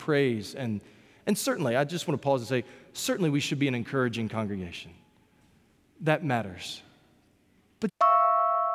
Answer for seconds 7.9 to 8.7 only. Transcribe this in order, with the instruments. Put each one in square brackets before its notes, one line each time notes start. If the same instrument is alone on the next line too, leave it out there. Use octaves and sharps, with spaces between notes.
[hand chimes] E5 F5 C#6 E6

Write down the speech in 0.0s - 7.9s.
praise. And, and certainly, I just want to pause and say, certainly we should be an encouraging congregation. That matters. But